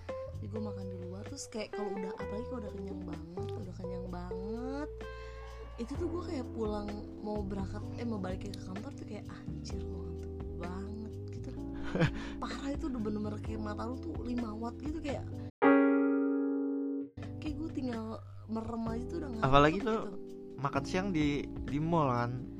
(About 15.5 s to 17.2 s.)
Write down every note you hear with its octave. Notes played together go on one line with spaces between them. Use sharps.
C#4 G4 G#4 A#4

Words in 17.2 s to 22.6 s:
kayak gue tinggal merem aja tuh udah ngantuk Apalagi gitu. lu makan siang di di mall kan?